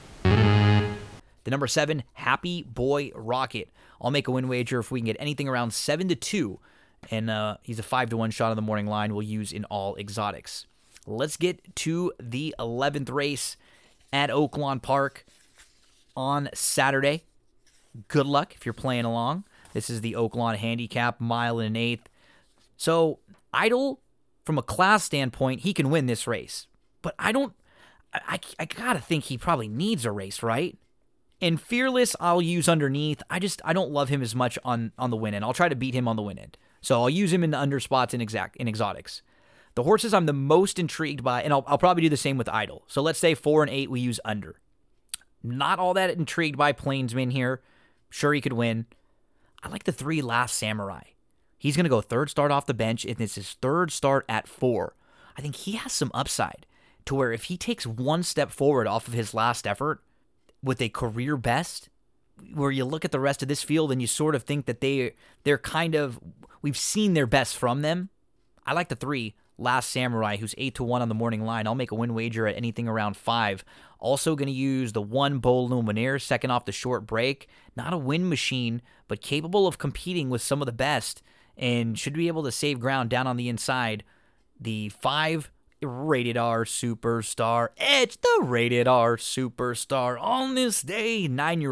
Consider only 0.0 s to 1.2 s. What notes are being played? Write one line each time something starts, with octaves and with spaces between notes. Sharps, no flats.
F#2
G#2
A2
G#2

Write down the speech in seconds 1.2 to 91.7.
The number seven happy boy rocket. I'll make a win wager if we can get anything around seven to two. And uh, he's a five to one shot on the morning line we'll use in all exotics. Let's get to the 11th race at oaklawn park on saturday good luck if you're playing along this is the oaklawn handicap mile and an eighth so Idol from a class standpoint, he can win this race. But I don't, I, I, gotta think he probably needs a race, right? And Fearless, I'll use underneath. I just, I don't love him as much on, on the win end. I'll try to beat him on the win end. So I'll use him in the under spots in exact in exotics. The horses I'm the most intrigued by, and I'll, I'll probably do the same with Idol. So let's say four and eight we use under. Not all that intrigued by Plainsman here. Sure, he could win. I like the three last samurai. He's going to go third start off the bench, and it's his third start at four. I think he has some upside to where if he takes one step forward off of his last effort with a career best, where you look at the rest of this field and you sort of think that they they're kind of we've seen their best from them. I like the three. Last Samurai, who's eight to one on the morning line. I'll make a win wager at anything around five. Also going to use the one Bull Luminaire, second off the short break. Not a win machine, but capable of competing with some of the best and should be able to save ground down on the inside. The five rated R superstar, Edge, the rated R superstar on this day, nine year